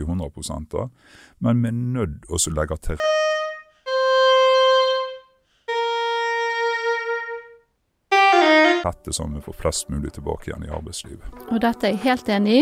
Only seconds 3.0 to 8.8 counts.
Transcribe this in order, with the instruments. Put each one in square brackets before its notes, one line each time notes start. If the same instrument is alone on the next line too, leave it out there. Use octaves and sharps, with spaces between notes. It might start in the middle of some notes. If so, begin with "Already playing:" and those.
Already playing: [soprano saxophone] D#5
C5
A#4
G4
F4
D#4
F4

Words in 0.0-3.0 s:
i 100 da, men vi er nødt til å legge til